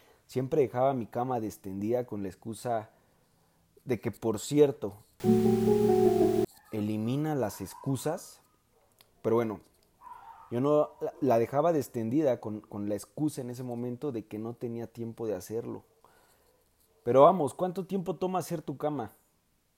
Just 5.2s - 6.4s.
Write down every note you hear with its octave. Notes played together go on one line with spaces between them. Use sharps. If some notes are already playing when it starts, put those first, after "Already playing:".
A#2 F#3 A3 F#4
G4
G#4
F#4
F4
E4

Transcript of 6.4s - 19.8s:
elimina las excusas, pero bueno, yo no la dejaba destendida con, con la excusa en ese momento de que no tenía tiempo de hacerlo. Pero vamos, ¿cuánto tiempo toma hacer tu cama?